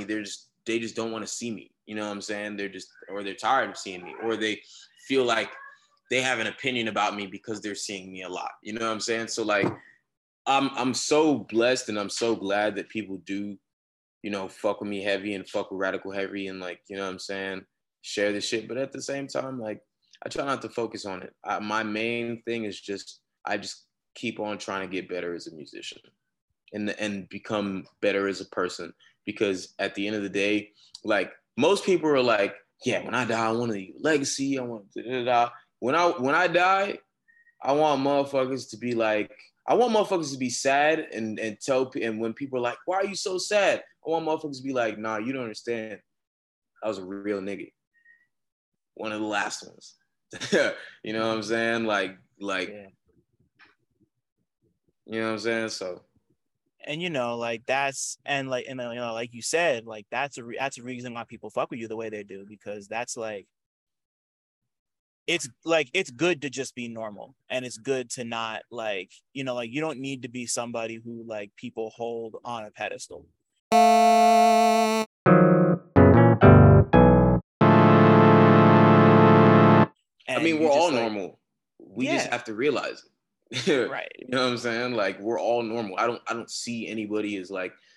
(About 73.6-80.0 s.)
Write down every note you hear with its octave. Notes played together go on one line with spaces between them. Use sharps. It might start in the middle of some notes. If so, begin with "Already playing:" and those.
A3 F5
D#3 F3 F#3
F#2 A#2 C#3 B3
A#2 E3 C#4
G1 D2 B2 G3 E5 F#5
B1 E3 G#5
A2 D3 F3 G#3 A3